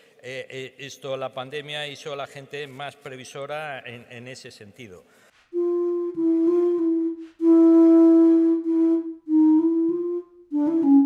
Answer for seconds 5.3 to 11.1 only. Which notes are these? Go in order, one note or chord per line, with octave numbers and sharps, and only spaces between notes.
F4
E4
F4
E4
E4
E4
D#4
E4
F4
D4
E4
C#4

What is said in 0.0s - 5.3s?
eh, esto, la pandemia hizo a la gente más previsora en ese sentido.